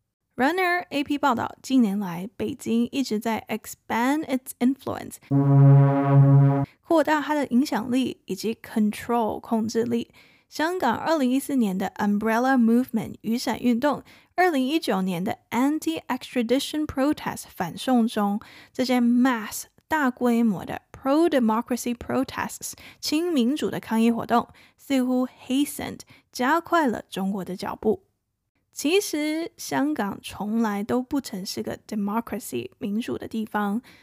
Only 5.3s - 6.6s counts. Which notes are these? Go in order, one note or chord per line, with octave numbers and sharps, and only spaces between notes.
C#3
C#3